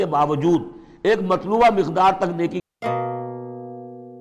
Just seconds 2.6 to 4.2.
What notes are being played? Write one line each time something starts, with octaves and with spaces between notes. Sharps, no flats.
B2 A#3 F5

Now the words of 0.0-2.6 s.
باوجود ایک مطلوبہ مقدار تک نیکی